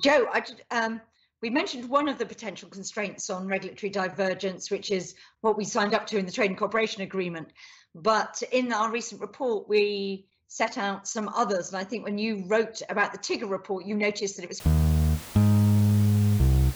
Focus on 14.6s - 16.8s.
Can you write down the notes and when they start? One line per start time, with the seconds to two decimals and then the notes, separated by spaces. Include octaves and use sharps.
14.66 D#2
15.36 G#2
16.40 C2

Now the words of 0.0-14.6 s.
Joe, I, um, we mentioned one of the potential constraints on regulatory divergence, which is what we signed up to in the Trade and Cooperation Agreement. But in our recent report, we set out some others. And I think when you wrote about the TIGRR report, you noticed that it was